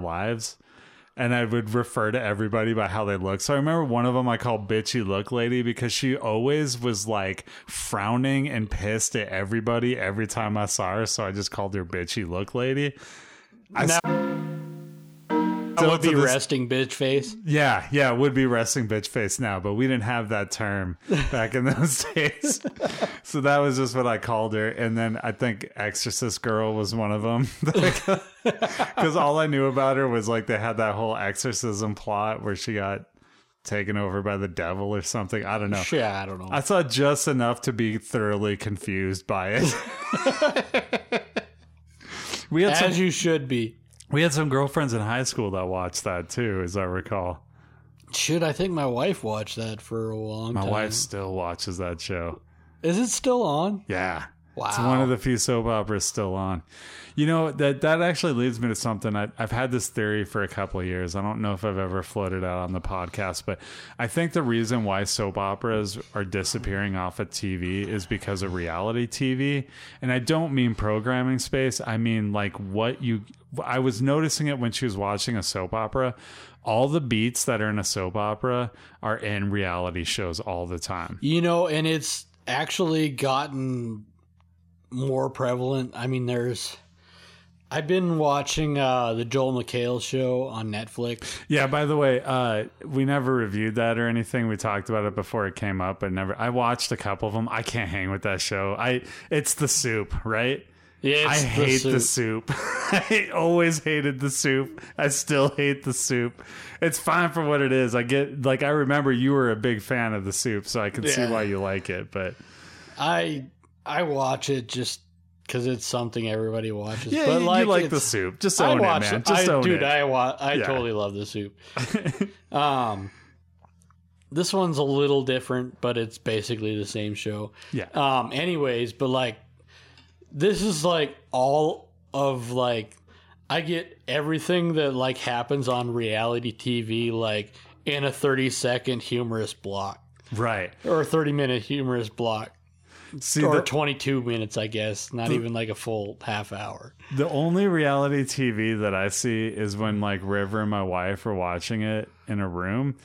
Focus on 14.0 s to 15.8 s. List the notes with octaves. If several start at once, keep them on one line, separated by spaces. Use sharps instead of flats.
D#3 G#3 C#4 F4 C5
F#3 A#3 D#4 A#4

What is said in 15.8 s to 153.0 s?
still would be this- resting bitch face. Yeah, yeah, it would be resting bitch face now, but we didn't have that term back in those days. so that was just what I called her. And then I think Exorcist Girl was one of them. Because all I knew about her was like they had that whole exorcism plot where she got taken over by the devil or something. I don't know. Shit, I don't know. I saw just enough to be thoroughly confused by it. we had some As you should be. We had some girlfriends in high school that watched that too, as I recall. Should I think my wife watched that for a long My time? wife still watches that show. Is it still on? Yeah. Wow. It's one of the few soap operas still on. You know, that that actually leads me to something. I, I've had this theory for a couple of years. I don't know if I've ever floated out on the podcast, but I think the reason why soap operas are disappearing off of TV is because of reality TV. And I don't mean programming space. I mean like what you. I was noticing it when she was watching a soap opera. All the beats that are in a soap opera are in reality shows all the time. You know, and it's actually gotten more prevalent. I mean, there's. I've been watching uh, the Joel McHale show on Netflix. Yeah, by the way, uh, we never reviewed that or anything. We talked about it before it came up, but never. I watched a couple of them. I can't hang with that show. I it's the soup, right? Yeah, I hate the soup. soup. I always hated the soup. I still hate the soup. It's fine for what it is. I get like I remember you were a big fan of the soup, so I can see why you like it. But I I watch it just because it's something everybody watches. yeah, but you, like you like the soup. Just I own it, watch man. it. Just I, own dude, it. I wa- I Yeah. totally love the soup. um, this one's a little different, but it's basically the same show. yeah. Um, anyways, but like, this is like all of like, I get everything that like happens on reality TV, like in a 30 second humorous block right. or a 30 minute humorous block See, or the, 22 minutes, I guess, not even like a full half hour. The only reality TV that I see is when like River and my wife are watching it in a room,